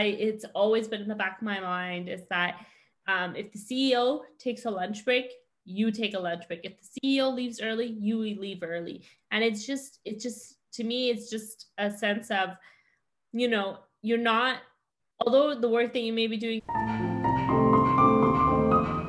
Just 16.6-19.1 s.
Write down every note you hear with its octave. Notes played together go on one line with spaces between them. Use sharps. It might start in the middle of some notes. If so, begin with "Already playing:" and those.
A#5
A2 A5
F3 C4
C2 A#5
C3 D#3 A3 C4 C6
G2 C6
D3 A3 C4 D6
D#2 C6
D6
D#3 A3 C4
F2 D#6